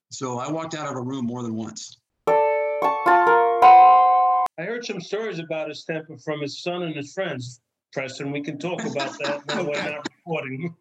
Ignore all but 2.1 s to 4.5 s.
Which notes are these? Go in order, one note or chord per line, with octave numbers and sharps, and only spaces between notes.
A4 D5
A5 C#6
F4 A5
A#4
C5 F#5 B5 C6